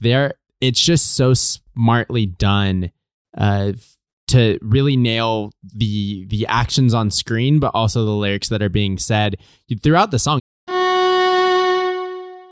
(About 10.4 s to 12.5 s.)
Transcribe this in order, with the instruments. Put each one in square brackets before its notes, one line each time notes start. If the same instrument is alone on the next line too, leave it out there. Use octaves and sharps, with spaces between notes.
[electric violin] F#4